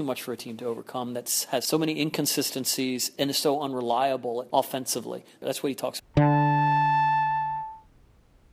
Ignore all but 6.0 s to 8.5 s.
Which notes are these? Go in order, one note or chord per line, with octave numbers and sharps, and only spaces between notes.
D3 A5